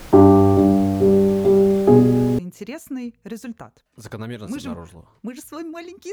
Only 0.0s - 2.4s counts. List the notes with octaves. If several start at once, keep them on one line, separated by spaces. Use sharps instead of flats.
G2 G4
G2
G3
G3
B2 G#4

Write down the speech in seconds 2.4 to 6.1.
интересный результат. Закономерность Мы же- обнаружила. Мы же с вами маленькие